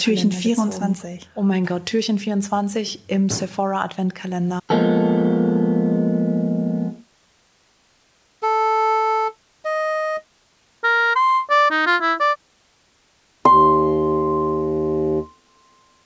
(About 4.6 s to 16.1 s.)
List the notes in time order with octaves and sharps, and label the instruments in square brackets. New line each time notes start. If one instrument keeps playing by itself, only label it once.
[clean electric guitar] F3 G#3 A#3 B3 A4
[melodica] A4
D#5
[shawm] A#4
C6
D5
D#4
F4
E4
D5
[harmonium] D#2 [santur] C6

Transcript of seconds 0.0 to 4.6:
Türchen Kalender gezogen. 24. Oh mein Gott, Türchen 24 im Sephora Adventkalender.